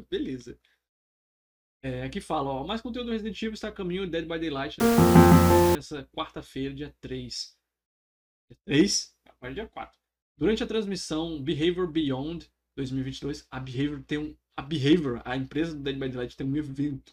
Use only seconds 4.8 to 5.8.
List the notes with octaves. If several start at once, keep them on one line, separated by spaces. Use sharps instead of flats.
A#3
F2
F2
F2
F3